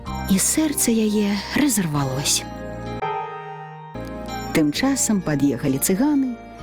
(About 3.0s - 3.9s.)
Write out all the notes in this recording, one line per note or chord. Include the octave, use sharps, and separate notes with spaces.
D#3 G#4 A4 G5 A#5